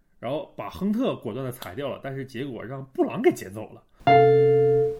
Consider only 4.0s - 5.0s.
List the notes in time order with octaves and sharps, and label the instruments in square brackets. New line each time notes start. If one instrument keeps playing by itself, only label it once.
[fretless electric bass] C3 C#4 [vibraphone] A4 [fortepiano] F5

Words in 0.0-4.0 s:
然后把亨特果断的裁掉了，但是结果让布朗给捡走了。